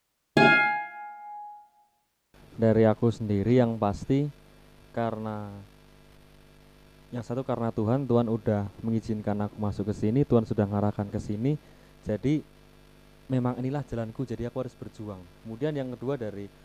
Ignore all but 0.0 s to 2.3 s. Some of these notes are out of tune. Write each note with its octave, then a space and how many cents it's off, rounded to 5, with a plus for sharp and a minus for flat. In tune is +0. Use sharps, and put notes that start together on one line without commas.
F5 +15 G#5 +5